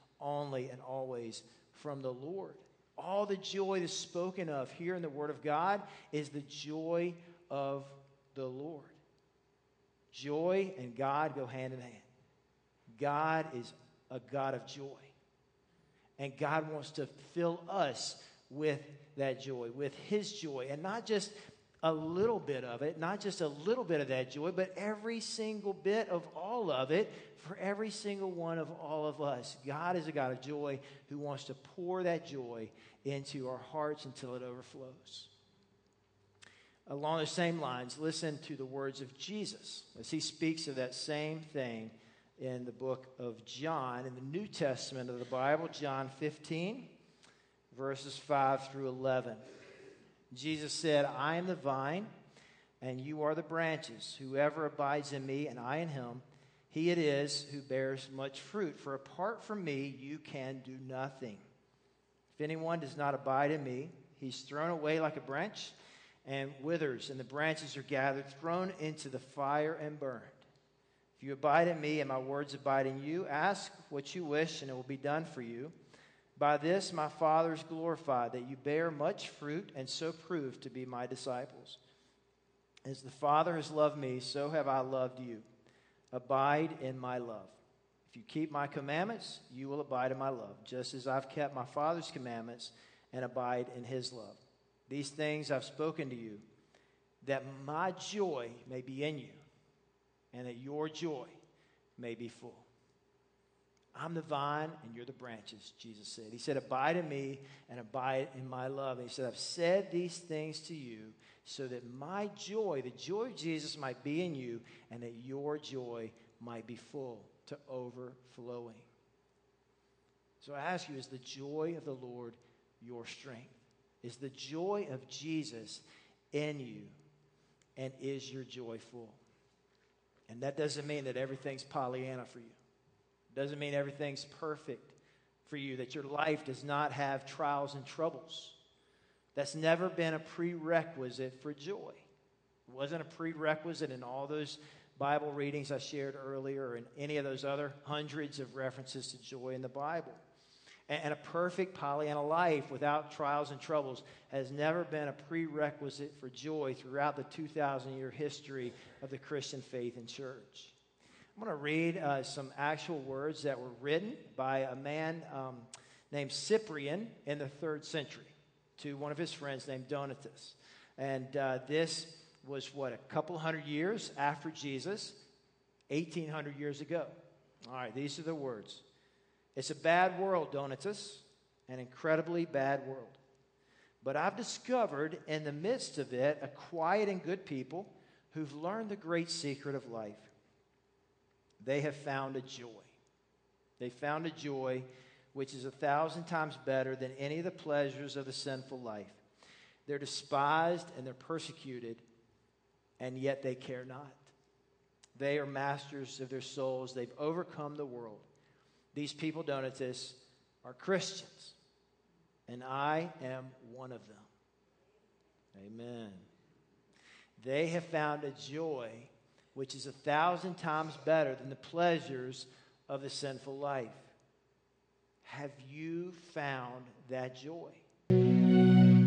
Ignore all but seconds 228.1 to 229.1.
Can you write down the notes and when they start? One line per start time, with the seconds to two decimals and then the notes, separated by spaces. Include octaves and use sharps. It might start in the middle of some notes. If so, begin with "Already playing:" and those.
Already playing: B2 F#3
228.41 B2 F#3 F#5